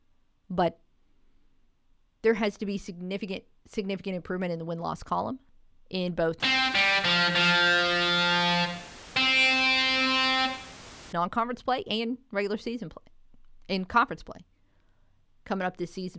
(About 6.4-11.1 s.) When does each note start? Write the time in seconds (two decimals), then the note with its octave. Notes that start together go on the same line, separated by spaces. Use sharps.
6.44 C4
6.75 G3
7.05 F3
7.35 F3
9.17 C4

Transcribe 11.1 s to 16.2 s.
non conference play and regular season play, in conference play coming up this season